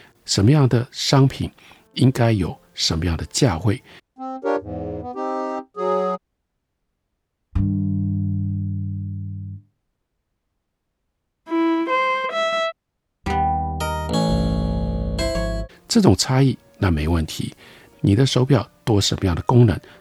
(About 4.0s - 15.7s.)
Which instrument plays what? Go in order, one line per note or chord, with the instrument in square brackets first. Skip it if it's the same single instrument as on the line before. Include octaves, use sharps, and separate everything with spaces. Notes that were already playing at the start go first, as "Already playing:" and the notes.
[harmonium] C4
D4 F4 G4 A#4 C#5
E2 G#2
B3
C4 D#4 G4
F#3 G#4
[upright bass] G2 D#3
[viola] E4
C5
E5
[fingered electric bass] D#2 [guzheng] G3 B3
[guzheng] A#4 [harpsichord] D#5
[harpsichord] A1 C#4
[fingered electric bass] G1 C2 G2
[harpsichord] E4 [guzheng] C5
[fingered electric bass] G#1 F3 [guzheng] C#5